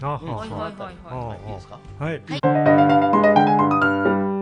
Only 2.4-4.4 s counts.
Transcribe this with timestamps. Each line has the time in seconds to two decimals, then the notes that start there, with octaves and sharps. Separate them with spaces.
2.43 D3 C5
2.55 D#5
2.66 G2 D#5
2.78 F5
2.89 G2 F5
3.02 F5
3.13 G#3 C6
3.24 D#5
3.36 D3 G5
3.47 G#5
3.59 G2 C6
3.71 D#6
3.82 G2 F6
4.05 G3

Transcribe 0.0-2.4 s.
いはいはいい。い。ですか？はい。はい。